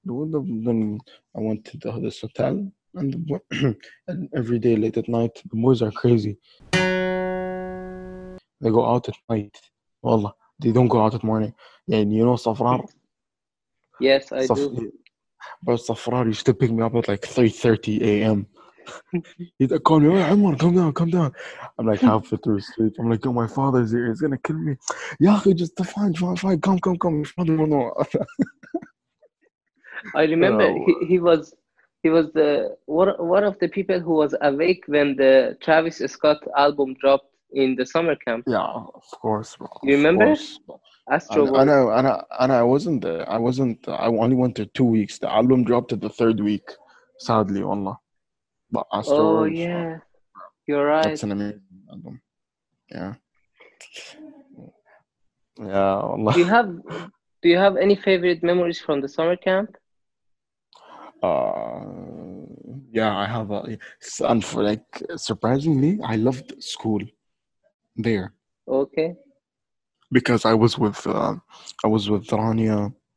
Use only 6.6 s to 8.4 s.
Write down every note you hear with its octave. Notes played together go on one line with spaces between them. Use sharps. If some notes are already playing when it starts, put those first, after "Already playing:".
F#3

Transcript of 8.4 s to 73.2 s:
They go out at night. Wallah, they don't go out at morning. Yeah, and you know Safrar. Yes, I Saf- do. But Safrar used to pick me up at like 3.30 a.m. He'd call me, hey, Amar, come down, come down. I'm like halfway through sleep. I'm like, yo, my father's here. He's going to kill me. Yeah, just fine, fine, fine. Come, come, come. Your father will know. I remember No. he, he was he was the one one of the people who was awake when the Travis Scott album dropped in the summer camp. yeah, of course, bro. You remember? course. Astro I, I know, and I, and I wasn't there. I wasn't. I only went there two weeks. The album dropped at the third week. Sadly, wallah. But Astro Oh World, yeah, you're right. That's an amazing album. Yeah. Yeah, wallah. Do you have do you have any favorite memories from the summer camp? Uh, yeah, I have a. And for like surprisingly, I loved school there Okay. because I was with uh, I was with Rania,